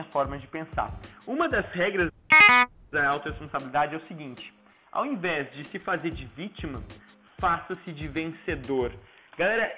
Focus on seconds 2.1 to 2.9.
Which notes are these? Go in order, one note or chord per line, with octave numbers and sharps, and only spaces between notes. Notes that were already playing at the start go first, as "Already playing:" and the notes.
D#4
G#4
B3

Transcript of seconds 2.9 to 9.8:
da autorresponsabilidade é o seguinte: ao invés de se fazer de vítima, faça-se de vencedor. Galera,